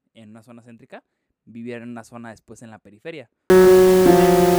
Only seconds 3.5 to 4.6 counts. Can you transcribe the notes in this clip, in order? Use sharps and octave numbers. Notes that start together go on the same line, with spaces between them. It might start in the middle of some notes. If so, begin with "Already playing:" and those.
Already playing: F#3
F#3
F3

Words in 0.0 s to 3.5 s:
en una zona céntrica, vivir en una zona después en la periferia.